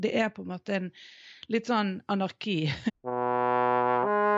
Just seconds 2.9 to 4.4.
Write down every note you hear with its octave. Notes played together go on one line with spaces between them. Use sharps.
B2
G#3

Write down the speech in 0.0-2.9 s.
Det er på en måte en litt sånn anarki